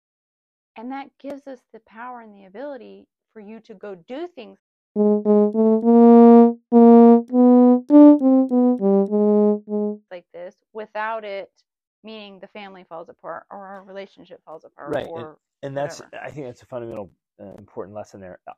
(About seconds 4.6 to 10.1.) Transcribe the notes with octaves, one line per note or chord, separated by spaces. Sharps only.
G#3
G#3
A3
A#3
A#3
B3
D4
C4
B3
G3
G#3
G#3